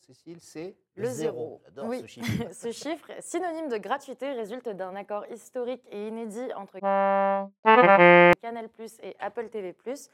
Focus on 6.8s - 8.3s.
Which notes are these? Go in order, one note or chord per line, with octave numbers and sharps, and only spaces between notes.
G3
A3
B3
F3
G3
F3